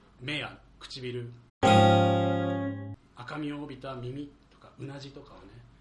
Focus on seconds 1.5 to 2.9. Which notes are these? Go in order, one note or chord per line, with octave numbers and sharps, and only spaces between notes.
G#2 F3 C#4 G4 F5 D#6